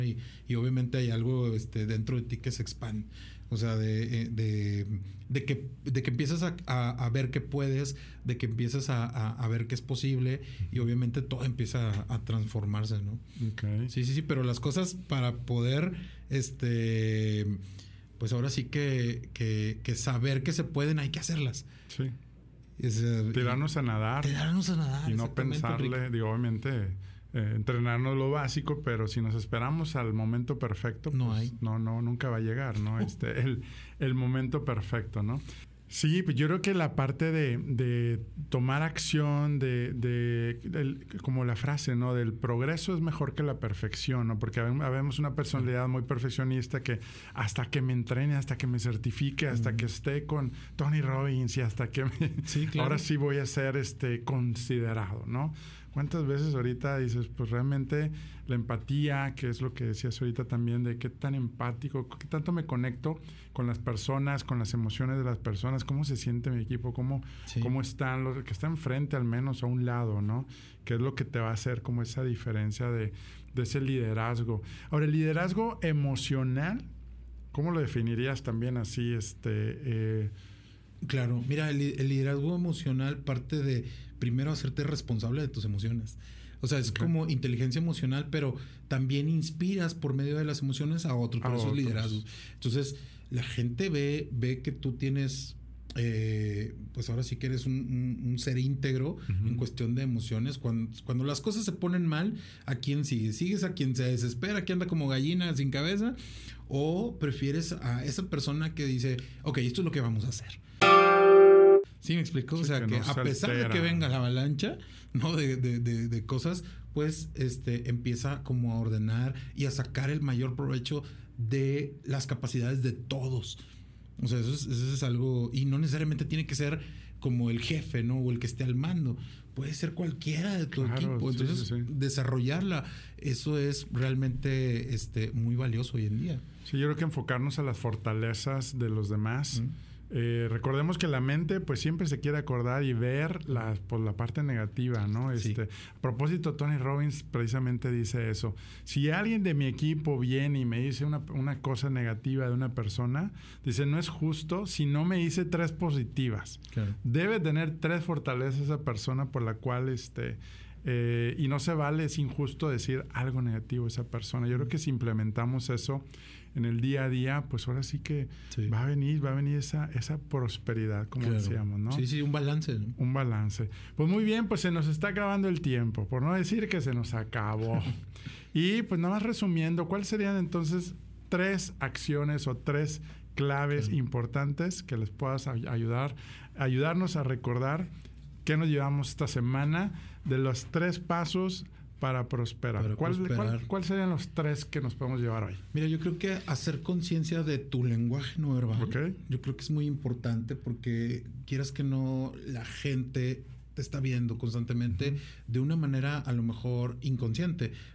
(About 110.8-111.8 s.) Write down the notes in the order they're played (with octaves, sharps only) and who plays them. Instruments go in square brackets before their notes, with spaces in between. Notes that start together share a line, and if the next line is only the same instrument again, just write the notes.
[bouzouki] F3 G3 G4